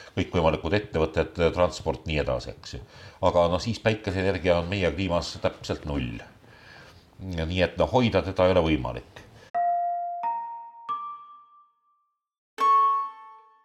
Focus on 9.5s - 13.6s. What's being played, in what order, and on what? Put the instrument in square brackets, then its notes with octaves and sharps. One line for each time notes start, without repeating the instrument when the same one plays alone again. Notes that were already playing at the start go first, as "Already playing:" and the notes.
[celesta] F5
A#5
D6
[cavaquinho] A4 C#6